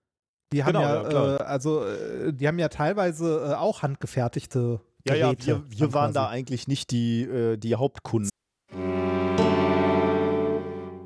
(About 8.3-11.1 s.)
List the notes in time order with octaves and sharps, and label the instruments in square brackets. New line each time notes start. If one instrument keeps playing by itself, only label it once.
[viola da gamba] F#2 G3
[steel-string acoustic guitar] D3 A3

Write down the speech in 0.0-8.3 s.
Die haben genau, ja, ja äh, also äh, die haben ja teilweise äh, auch handgefertigte ja, ja, wir, wir waren da eigentlich nicht die, äh, die Hauptkunden.